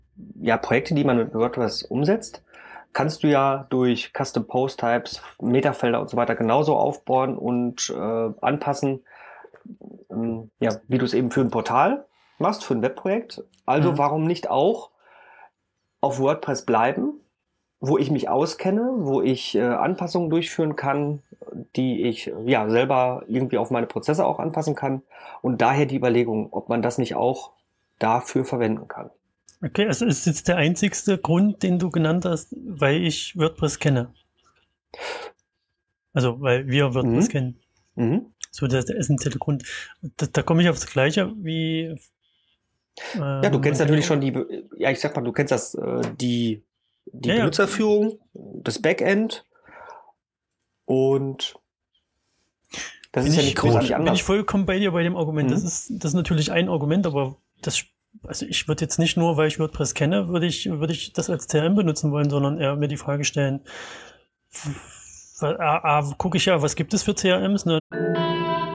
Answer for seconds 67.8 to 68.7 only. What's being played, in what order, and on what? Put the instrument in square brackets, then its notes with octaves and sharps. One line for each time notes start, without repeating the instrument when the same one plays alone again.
[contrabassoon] A#1 [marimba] D3 E3 A4
[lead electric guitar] E4
[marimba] G4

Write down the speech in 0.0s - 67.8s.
ja, Projekte, die man mit WordPress umsetzt, kannst du ja durch Custom Post Types, Metafelder und so weiter genauso aufbauen und äh, anpassen, ähm, ja, wie du es eben für ein Portal machst, für ein Webprojekt. Also Mhm. warum nicht auch auf WordPress bleiben, wo ich mich auskenne, wo ich äh, Anpassungen durchführen kann, die ich ja selber irgendwie auf meine Prozesse auch anpassen kann. Und daher die Überlegung, ob man das nicht auch dafür verwenden kann. Okay, also ist jetzt der einzigste Grund, den du genannt hast, weil ich WordPress kenne. Also, weil wir WordPress Mhm. kennen. Mhm. So, das ist der essentielle Grund. Da, da komme ich aufs Gleiche wie. Ja, du kennst natürlich schon die, ja, ich sag mal, du kennst das, äh, die, die Ja. Benutzerführung, das Backend und das Bin ist ja ich, nicht großartig bin anders. ich vollkommen bei dir bei dem Argument. Das Mhm. ist, das ist natürlich ein Argument, aber das, also ich würde jetzt nicht nur, weil ich WordPress kenne, würde ich, würde ich das als CRM benutzen wollen, sondern eher mir die Frage stellen, weil, A, A, gucke ich ja, was gibt es für CRMs, ne?